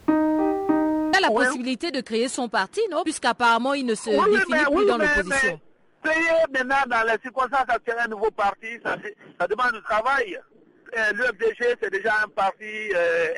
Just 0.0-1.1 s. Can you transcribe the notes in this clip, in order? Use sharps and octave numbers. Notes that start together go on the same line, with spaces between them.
D#4
G4
D#4